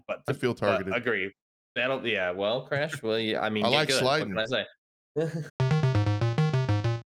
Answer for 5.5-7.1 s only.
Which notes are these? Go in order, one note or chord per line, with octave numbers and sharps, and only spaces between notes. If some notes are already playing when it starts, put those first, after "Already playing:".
C3
D#3
C3
G#2
G#2
A#2
D#3
C3
G#2
A#2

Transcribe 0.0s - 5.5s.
But I feel but targeted. agree. Battle, yeah. Well, Crash. Well, yeah. I mean, I like good, sliding. What can I say?